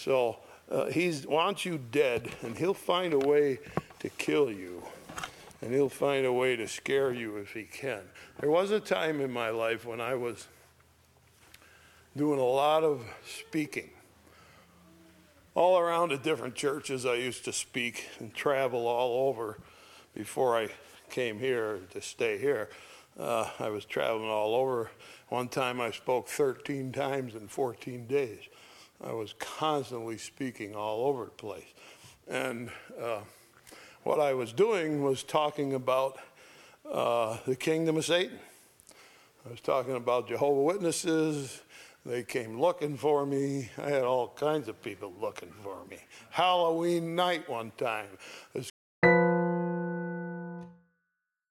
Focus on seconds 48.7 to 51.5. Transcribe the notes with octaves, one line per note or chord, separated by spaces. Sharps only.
F3 B4 B6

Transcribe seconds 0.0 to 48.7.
so uh, he wants you dead, and he'll find a way to kill you. And he'll find a way to scare you if he can. There was a time in my life when I was doing a lot of speaking. All around the different churches, I used to speak and travel all over before I came here to stay here. Uh, I was traveling all over. One time I spoke 13 times in 14 days. I was constantly speaking all over the place. And uh, what I was doing was talking about uh, the kingdom of Satan. I was talking about Jehovah Witnesses. They came looking for me. I had all kinds of people looking for me. Halloween night one time, this